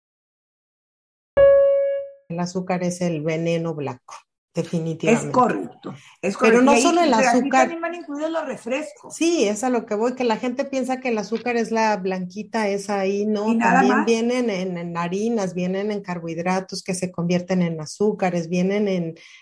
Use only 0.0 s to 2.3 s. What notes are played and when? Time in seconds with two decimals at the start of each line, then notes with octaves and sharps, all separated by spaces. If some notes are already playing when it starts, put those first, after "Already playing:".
1.37 C#5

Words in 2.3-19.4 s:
el azúcar es el veneno blanco. Definitivamente. Es correcto. Es Pero no solo el azúcar. También van incluidos los refrescos. Sí, es a lo que voy, que la gente piensa que el azúcar es la blanquita esa ahí, no, también vienen en, harinas, vienen en carbohidratos que se convierten en azúcares, vienen en,